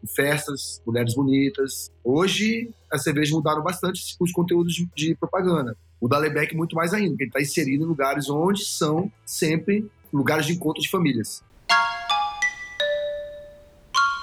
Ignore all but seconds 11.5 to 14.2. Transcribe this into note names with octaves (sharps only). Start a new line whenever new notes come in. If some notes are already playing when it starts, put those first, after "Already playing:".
F5 A#5 C#6 F6 G#6
G#5 D6
B6
D5
C6 C#6 F6